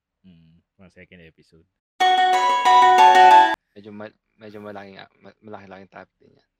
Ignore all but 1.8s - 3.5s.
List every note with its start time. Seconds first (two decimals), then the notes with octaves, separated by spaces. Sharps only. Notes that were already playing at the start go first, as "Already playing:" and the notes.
2.00 F#4 C#6
2.18 F#4
2.33 C#5 B5
2.49 C#5
2.65 F#4 B5
2.82 F#4
2.98 C#5 A5
3.15 F#4
3.31 E4 A5